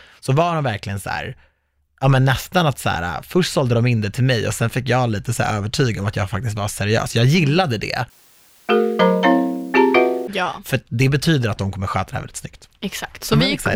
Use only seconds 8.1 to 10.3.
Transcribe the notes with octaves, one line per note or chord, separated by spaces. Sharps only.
A3 F#4 G#4 A#4
F#3 A#4 C5 D#5 A#5 B5
C4 E4 C#5 F5 A#5
C4 F4 G4 G#4 A5 A#5
F4 F#4 B4 D#5 E5 F#5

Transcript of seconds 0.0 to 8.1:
så var de verkligen så här, ja men nästan att så här, först sålde de in det till mig och sen fick jag lite så här övertyg om att jag faktiskt var seriös. Jag gillade det.